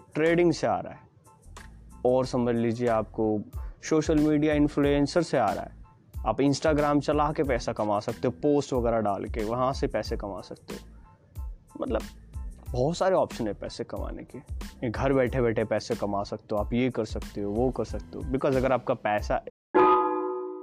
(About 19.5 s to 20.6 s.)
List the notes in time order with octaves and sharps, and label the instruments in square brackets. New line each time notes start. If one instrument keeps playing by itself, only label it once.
[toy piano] D#4 F#4 B4 A5 B5 D#6